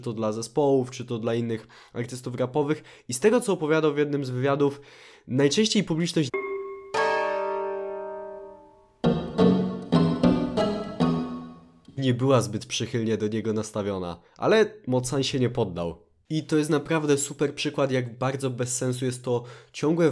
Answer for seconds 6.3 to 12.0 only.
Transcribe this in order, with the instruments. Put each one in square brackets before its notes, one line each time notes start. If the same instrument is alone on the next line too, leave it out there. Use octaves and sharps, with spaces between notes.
[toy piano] G4
[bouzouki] G3 D#4 [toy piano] A4 D5 [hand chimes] A5 A#5 C#6
[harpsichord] D#2 F3
A#2 C#3 F#3 A3
E2 G2 E3 C6
B2 F3 D4
G#3 D#4 G#4 E5 G#5
E2 F#4 D#6